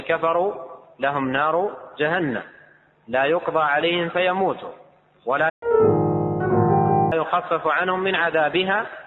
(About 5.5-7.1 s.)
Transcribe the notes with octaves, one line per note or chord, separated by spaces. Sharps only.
A#4
A4
A#1 G#2 D#3 G#4
F#4
A#1 G#2 D#3 F4
G4
G4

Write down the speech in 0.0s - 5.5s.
كفروا لهم نار جهنم. لا يقضى عليهم فيموتوا ولا